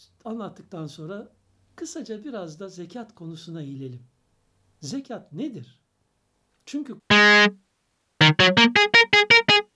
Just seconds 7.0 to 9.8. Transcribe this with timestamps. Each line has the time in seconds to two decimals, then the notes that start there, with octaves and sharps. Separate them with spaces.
7.11 G#3
8.21 D#3
8.40 F#3
8.57 A#3
8.76 G#4
8.95 A#4
9.13 G#4
9.31 A#4
9.50 G#4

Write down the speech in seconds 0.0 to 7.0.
anlattıktan sonra kısaca biraz da zekat konusuna eğilelim. Zekat nedir? Çünkü